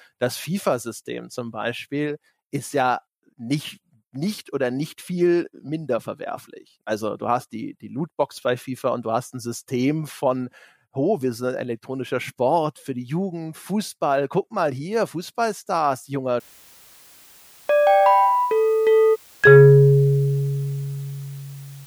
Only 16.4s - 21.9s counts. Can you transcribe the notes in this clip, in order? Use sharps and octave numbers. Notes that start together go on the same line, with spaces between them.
D5
G5
B5
A4
A4
C#3 G#4 G#6